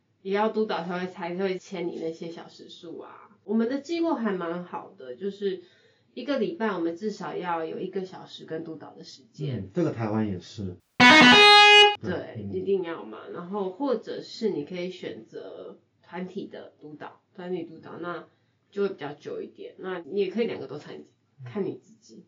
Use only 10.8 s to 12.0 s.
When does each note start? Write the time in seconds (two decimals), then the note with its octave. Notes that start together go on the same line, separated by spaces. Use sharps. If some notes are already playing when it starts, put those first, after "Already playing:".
11.01 B3
11.11 D#4
11.22 B3
11.32 G#4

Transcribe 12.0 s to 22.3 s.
对，对嗯、一定要嘛。然后或者是你可以选择团体的督导，团体督导那就会比较久一点。那你也可以两个都参加，看你自己。